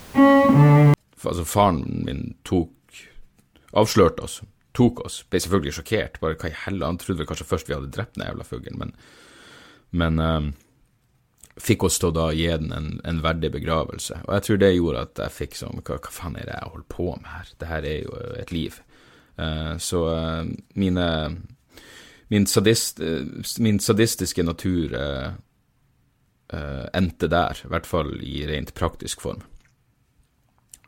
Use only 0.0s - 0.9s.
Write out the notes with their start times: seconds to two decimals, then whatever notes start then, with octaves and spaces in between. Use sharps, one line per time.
0.15 C#4
0.52 D3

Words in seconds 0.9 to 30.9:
Altså, faren min tok Avslørte oss, tok oss, ble selvfølgelig sjokkert. Bare hva i helle, han trodde vel kanskje først vi hadde drept den jævla fuglen, men, men um, fikk oss til å da gi den en, en, verdig begravelse. Og jeg tror det gjorde at jeg fikk sånn hva, hva faen er det jeg holder på med her? Det her er jo et liv. Eh, så eh, mine min, sadist, eh, min sadistiske natur endte der, i hvert fall i rent praktisk form.